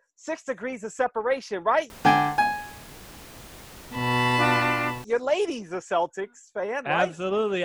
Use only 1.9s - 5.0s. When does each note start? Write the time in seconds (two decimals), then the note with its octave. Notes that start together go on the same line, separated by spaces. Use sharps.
2.05 D3 G5 G#5
2.38 G#5
3.95 B2 A5 B5
4.38 D4 F4 G5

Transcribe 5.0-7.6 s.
Your lady's a Celtics fan, right? Absolutely.